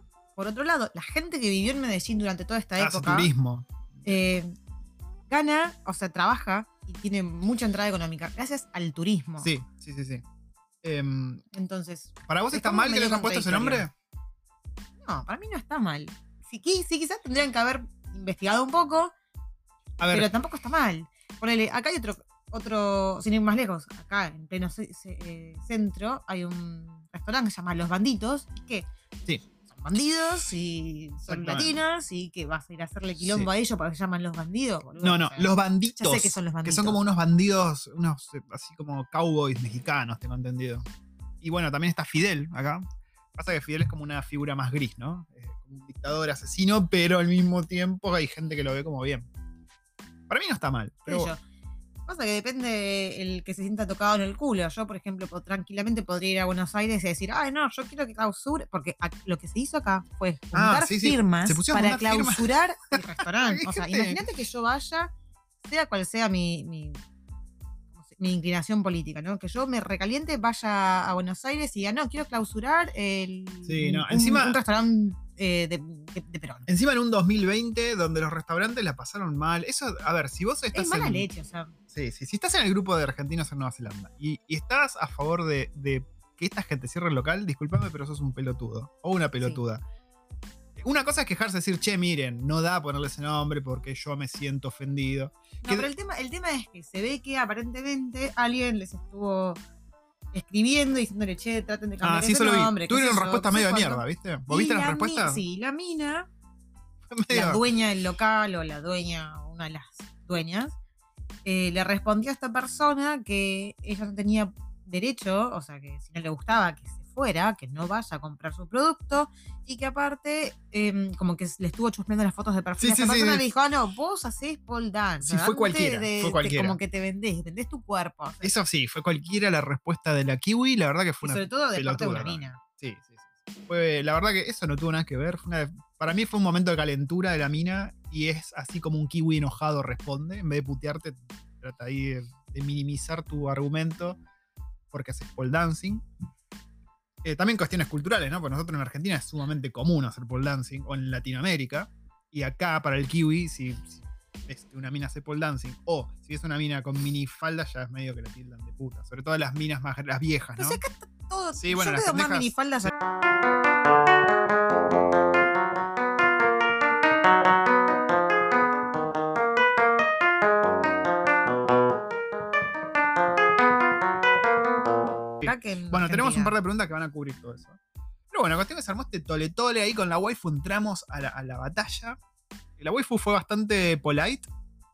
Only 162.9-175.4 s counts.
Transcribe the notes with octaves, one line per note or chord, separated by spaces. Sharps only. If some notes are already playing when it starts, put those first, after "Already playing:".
Already playing: D4
F#3
F4
B3
D4
D3
F#4
G#3
G#3
F2
F2
F3
F4
F#3
F#3
B3
F4
A#3
A#4
D4
D#4
F#3
F#3
B3
D#4
F3
G#4
B3
D4
D#3
D#3
A#3
B4
A#3
D#5
F4
G#3
F#2
D#4
F3
D4
B2
B2
G#3
A#4
G#3
D5
D#4
D4
F3
G#4
B3
F4
F#3
B4
A#3
B3
A#2
A#2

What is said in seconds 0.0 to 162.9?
por otro lado, la gente que vivió en Medellín durante toda esta Hace época turismo. eh, gana, o sea, trabaja y tiene mucha entrada económica gracias al turismo. Sí, sí, sí, sí. Em, Entonces, ¿Para vos está mal que le hayan puesto ese nombre? No, para mí no está mal. Sí, sí, quizás tendrían que haber investigado un poco A ver, Pero tampoco está mal. Ponele, acá hay otro, otro, sin ir más lejos, acá en pleno eh, centro hay un restaurante que se llama Los Banditos, que Sí. son bandidos y son latinos y que vas a ir a hacerle quilombo Sí. a ellos para que se llaman los bandidos. boludo. no, no, O sea, los banditos. Ya sé que son los que bandidos. son como unos bandidos, unos eh, así como cowboys mexicanos, tengo entendido. Y bueno, también está Fidel acá. Pasa que Fidel es como una figura más gris, ¿no? Es como un dictador asesino, pero al mismo tiempo hay gente que lo ve como bien. Para mí no está mal, pero yo. Pasa que depende el que se sienta tocado en el culo. Yo, por ejemplo, tranquilamente podría ir a Buenos Aires y decir, ay, no, yo quiero que clausure. Porque lo que se hizo acá fue juntar Ah, sí, sí. firmas para juntar clausurar el restaurante. o sea, imagínate que yo vaya, sea cual sea mi, mi, ¿cómo se- mi inclinación política, ¿no? Que yo me recaliente, vaya a Buenos Aires y diga, no, quiero clausurar el, Sí, no, un, encima- un restaurante eh, de, Perón. encima en un 2020 donde los restaurantes la pasaron mal. Eso, a ver, si vos estás Es mala en, leche, o sea. Sí, sí. Si estás en el grupo de argentinos en Nueva Zelanda y, y estás a favor de, de que esta gente cierre el local, discúlpame, pero sos un pelotudo. O una pelotuda. Una cosa es quejarse decir, che, miren, no da ponerle ese nombre porque yo me siento ofendido. No, Que- pero el tema, el tema es que se ve que aparentemente alguien les estuvo escribiendo diciéndole, che, traten de cambiar Ah, sí, ese nombre. Tuvieron sé yo, respuesta qué sé medio de mierda, ¿viste? ¿Vos viste las la respuestas? Sí, la mina, medio- la dueña del local o la dueña, una de las dueñas, eh, le respondió a esta persona que ella no tenía derecho, o sea, que si no le gustaba que se fuera, que no vaya a comprar su producto y que aparte, em, como que le estuvo chusmeando las fotos de perfil Sí, sí, persona, sí. le dijo, ah, no, vos hacés pole dance. Sí, fue cualquiera, de- fue de- cualquiera. como que te vendés, vendés tu cuerpo. o sea, Eso sí, fue cualquiera la respuesta de la Kiwi. La verdad que y fue una. sobre todo de parte de una mina. Sí, sí, sí. Fue, la verdad que eso no tuvo nada que ver. Fue una- para mí fue un momento de calentura de la mina y es así como un kiwi enojado responde. En vez de putearte, trata ahí de, de minimizar tu argumento porque haces pole dancing. Eh, también cuestiones culturales, ¿no? Porque nosotros en Argentina es sumamente común hacer pole dancing o en Latinoamérica. Y acá para el kiwi, si, si una mina hace pole dancing o si es una mina con minifalda, ya es medio que la tildan de puta. Sobre todo las minas más las viejas, ¿no? si acá está todo. Sí, bueno, yo más minifaldas sí.